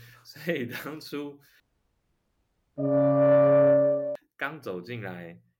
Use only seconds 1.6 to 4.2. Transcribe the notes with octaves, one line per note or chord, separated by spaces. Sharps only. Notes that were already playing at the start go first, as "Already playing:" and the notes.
C#3 D5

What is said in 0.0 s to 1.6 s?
所以当初